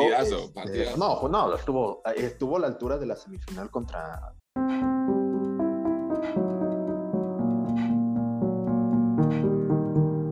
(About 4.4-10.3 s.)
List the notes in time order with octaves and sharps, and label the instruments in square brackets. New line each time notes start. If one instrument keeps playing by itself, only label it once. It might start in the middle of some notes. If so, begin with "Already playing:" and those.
[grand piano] C4
C4
G3
G3
E4
E4
D#4
F#3
D#4
D#4
F#3
A#2
A#2
A#2
A#2
F#3
A#2
A#2
D#3
G3
D#3
D#3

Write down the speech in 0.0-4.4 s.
partidazo, este, partidazo. No, no, estuvo, estuvo a la altura de la semifinal contra